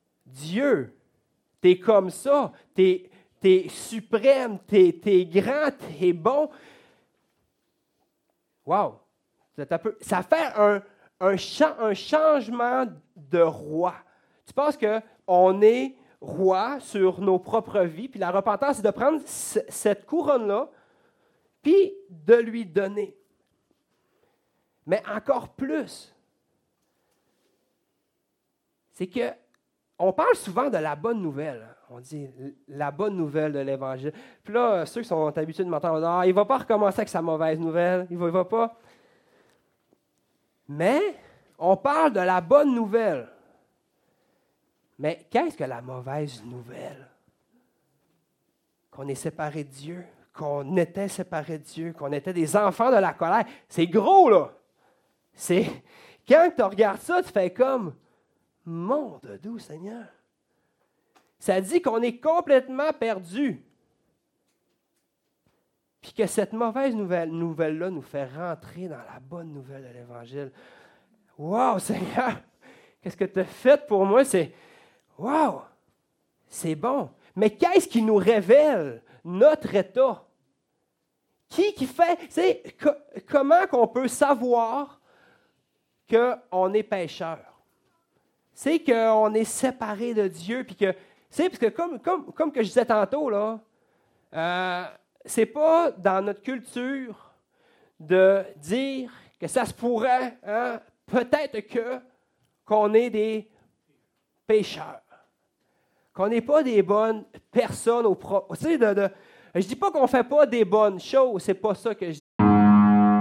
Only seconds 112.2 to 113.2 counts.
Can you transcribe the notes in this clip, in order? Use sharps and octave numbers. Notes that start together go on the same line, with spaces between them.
G#2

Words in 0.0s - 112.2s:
Dieu, t'es comme ça, t'es es suprême, t'es es grand, t'es bon. Wow! Ça fait un, un, cha- un changement de roi. Tu penses qu'on est roi sur nos propres vies, puis la repentance, c'est de prendre ce- cette couronne-là, puis de lui donner. Mais encore plus, c'est que on parle souvent de la bonne nouvelle. hein. On dit la bonne nouvelle de l'Évangile. Puis là, ceux qui sont habitués de m'entendre, ah, il ne va pas recommencer avec sa mauvaise nouvelle. Il ne va pas. Mais on parle de la bonne nouvelle. Mais qu'est-ce que la mauvaise nouvelle? Qu'on est séparé de Dieu, qu'on était séparé de Dieu, qu'on était des enfants de la colère. C'est gros, là. C'est quand tu regardes ça, tu fais comme Mon doux Seigneur. Ça dit qu'on est complètement perdu. Puis que cette mauvaise nouvelle, nouvelle-là nous fait rentrer dans la bonne nouvelle de l'Évangile. Wow, Seigneur, qu'est-ce que tu as fait pour moi? C'est Wow, c'est bon. Mais qu'est-ce qui nous révèle notre état? Qui qui fait, c'est comment qu'on peut savoir qu'on est pécheur? C'est qu'on est séparé de Dieu, puis que, c'est parce que comme, comme, comme que je disais tantôt, là, euh, c'est pas dans notre culture de dire que ça se pourrait, hein, peut-être que, qu'on est des pécheurs, qu'on n'est pas des bonnes personnes au propre. Tu sais, de, je dis pas qu'on ne fait pas des bonnes choses, c'est pas ça que je